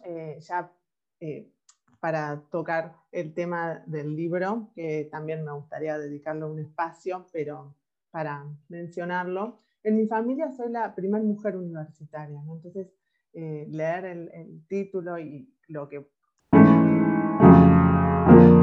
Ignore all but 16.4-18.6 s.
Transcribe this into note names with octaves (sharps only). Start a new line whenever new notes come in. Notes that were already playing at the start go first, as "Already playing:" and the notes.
G#2 E3 A3 C#4 E4
F2 C#3 F#3 A3
F2 D3 F3 A#3 D4